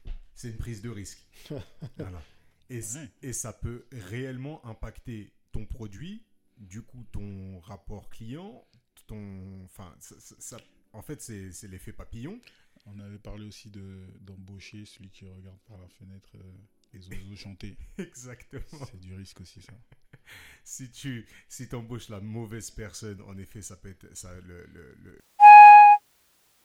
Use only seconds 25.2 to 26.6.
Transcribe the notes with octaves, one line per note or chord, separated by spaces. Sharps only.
G#5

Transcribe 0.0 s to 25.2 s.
C'est une prise de risque. Voilà. Et, Ouais. et ça peut réellement impacter ton produit, du coup ton rapport client, ton, enfin, ça- ça- ça- en fait, c'est c'est l'effet papillon. on avait parlé aussi de d'embaucher celui qui regarde par la fenêtre euh, les oiseaux chanter Exactement. c'est du risque aussi ça si tu si embauches la mauvaise personne, en effet, ça peut être, ça, le, le-